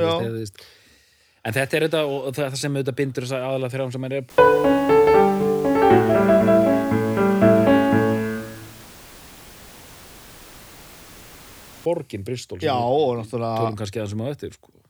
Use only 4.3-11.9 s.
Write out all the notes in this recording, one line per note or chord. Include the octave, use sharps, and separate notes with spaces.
D3 B4
C#4
D3 A4
A4
G3 G4
D3
C#4
A4
G4
A2 F#4
E4
G3
E4
A2
E4
C#4
A2
G3
A2 E4
C#4
A2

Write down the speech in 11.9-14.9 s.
borgin, Bristol sem já, og náttúrulega tölum kannski aðeins um að eftir sko.